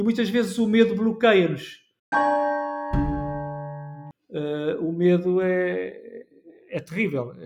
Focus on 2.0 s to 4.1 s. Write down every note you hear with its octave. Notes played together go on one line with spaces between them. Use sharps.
D4 D5 G#5 A#5 C#6 G6
D3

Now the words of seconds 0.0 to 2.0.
muitas vezes o medo bloqueia-nos.